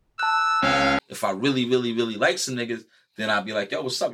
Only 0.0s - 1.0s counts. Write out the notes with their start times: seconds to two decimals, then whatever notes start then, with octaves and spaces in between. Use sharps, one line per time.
0.19 A5 E6 F#6
0.62 C#2 C4 C#4 F5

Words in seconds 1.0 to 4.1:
If I really, really, really like some niggas, then I'd be like, yo, what's up?